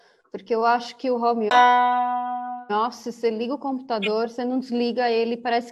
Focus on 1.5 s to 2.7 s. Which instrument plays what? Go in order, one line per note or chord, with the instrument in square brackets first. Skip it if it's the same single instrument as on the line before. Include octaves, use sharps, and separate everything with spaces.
[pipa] B3